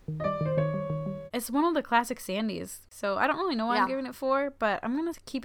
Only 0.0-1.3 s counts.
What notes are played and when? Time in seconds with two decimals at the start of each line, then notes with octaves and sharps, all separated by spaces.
0.08 D#3
0.20 D#5
0.24 G3 D5
0.41 D#3 C5
0.57 D#3 C#5
0.74 G3
0.90 D#3
1.06 G3